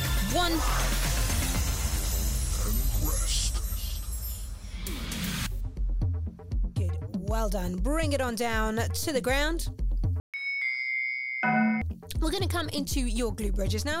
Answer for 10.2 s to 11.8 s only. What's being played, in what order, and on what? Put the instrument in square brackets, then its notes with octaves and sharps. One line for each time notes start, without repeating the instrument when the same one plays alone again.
[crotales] C#7
C7
[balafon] D#3 F#3 A3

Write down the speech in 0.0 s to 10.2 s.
one. Good, well done. Bring it on down to the ground.